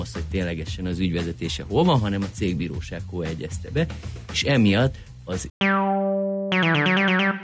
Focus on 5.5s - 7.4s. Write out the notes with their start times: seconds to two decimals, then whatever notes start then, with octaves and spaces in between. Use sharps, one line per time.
5.61 G3
6.52 F#3
6.63 E3
6.75 D3
6.86 F#3
6.97 G3
7.08 F#3
7.19 G3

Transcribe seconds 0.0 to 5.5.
az, hogy ténylegesen az ügyvezetése hol van, hanem a cégbíróság hol egyezte be, és emiatt az